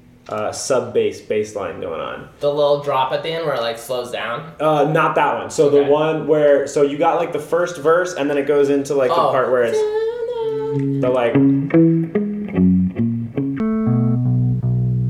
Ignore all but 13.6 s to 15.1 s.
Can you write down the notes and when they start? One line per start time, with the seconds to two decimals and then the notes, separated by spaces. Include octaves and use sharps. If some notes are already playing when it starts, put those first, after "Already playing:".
Already playing: A3
13.87 B2
14.25 B1
14.63 B1